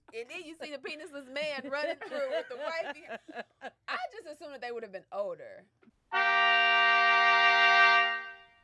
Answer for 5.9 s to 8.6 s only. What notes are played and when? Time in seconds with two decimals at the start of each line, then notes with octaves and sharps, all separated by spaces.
6.14 A#3 G4 F5 A#5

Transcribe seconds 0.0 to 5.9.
And then you see the penisless man running through with the wife. I just assumed that they would have been older.